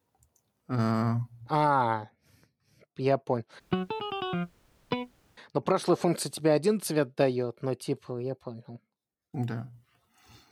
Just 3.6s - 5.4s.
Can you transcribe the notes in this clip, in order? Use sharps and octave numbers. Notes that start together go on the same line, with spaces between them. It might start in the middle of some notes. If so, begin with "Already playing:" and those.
F#3 F#4
A4
G#4
G4
F#4
F3 F4
B3 B4